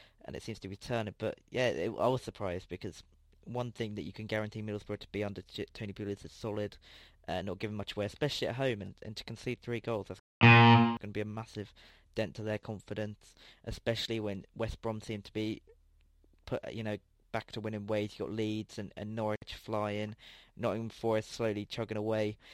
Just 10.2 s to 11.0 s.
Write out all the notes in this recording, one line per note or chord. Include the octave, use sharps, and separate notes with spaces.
A#2